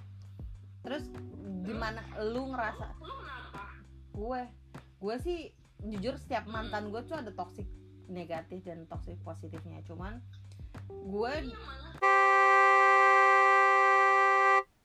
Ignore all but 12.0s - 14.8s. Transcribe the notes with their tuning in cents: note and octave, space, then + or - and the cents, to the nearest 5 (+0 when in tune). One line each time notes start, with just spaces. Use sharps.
G4 +0 C5 +0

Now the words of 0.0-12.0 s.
Terus gimana? Lu ngerasa? Lu kenapa? Gue? Gue sih jujur setiap mantan gue tuh ada toxic negatif dan toxic positifnya. Cuman gue ini yang mana?